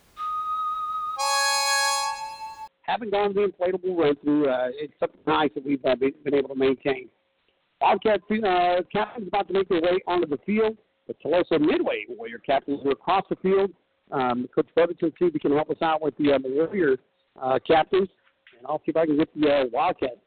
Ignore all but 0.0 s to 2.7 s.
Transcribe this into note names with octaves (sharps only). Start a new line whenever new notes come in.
D#6
C#5 G#5 A5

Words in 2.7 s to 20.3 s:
Haven't gone the inflatable run through. Uh, it's something nice that we've uh, been, able to maintain. Wildcat uh, captains about to make their way onto the field. The Tuloso Midway Warrior captains are across the field. Um, Coach Brotherton, he can help us out with the, the Warrior uh, captains. And I'll see if I can get the uh, Wildcats.